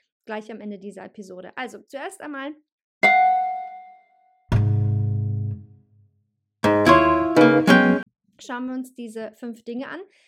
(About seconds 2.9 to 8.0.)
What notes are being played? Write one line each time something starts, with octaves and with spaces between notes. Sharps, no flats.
F5 F#5
G#2 C3
G#2
D#2 E4 F4 C#5 C6
C#3 A#3 D#4 B4
F#3 G#3 B3 C#4 G5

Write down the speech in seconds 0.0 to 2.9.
gleich am Ende dieser Episode. Also zuerst einmal